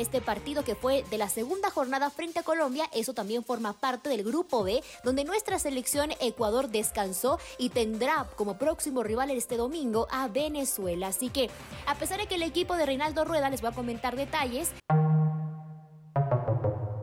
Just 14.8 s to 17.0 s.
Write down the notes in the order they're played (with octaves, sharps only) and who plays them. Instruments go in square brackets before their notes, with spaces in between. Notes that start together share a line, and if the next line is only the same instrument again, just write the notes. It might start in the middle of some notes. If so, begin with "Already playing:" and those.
[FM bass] D#3
C#3
B2
A2
G#2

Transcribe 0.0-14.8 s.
este partido que fue de la segunda jornada frente a Colombia. Eso también forma parte del grupo B donde nuestra selección Ecuador descansó y tendrá como próximo rival este domingo a Venezuela. Así que a pesar de que el equipo de Reinaldo Rueda les va a comentar detalles